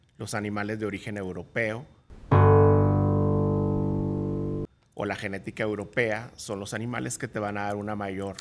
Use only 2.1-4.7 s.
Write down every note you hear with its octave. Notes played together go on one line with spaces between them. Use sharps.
G1 F#4 F#6